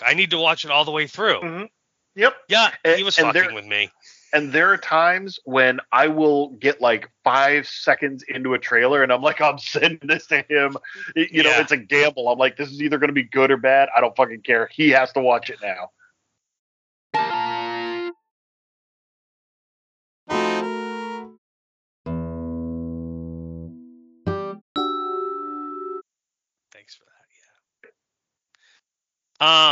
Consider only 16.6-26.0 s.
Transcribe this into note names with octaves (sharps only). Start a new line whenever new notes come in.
G4 A#4 A5
F4 A#5
F3 A3 C4 D#4 F#4 B5
A#4
E2
G3 G4
D4 F#4 G4 E6